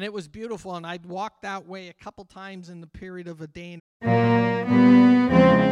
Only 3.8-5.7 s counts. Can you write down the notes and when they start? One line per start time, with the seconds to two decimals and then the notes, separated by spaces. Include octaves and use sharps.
4.03 A#2 F#3 A#3
4.67 A#2 G3 B3
5.31 E2 C#3 F3 G#3 C4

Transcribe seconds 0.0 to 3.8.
it was beautiful. And I'd walked that way a couple times in the period of a day and